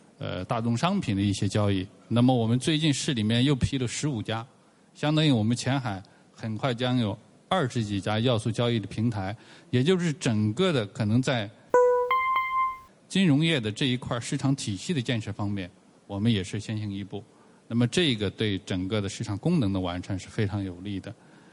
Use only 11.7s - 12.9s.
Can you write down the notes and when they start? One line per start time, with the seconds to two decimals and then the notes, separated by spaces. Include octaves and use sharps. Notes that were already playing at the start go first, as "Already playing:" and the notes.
11.74 B4
12.11 C6
12.36 C6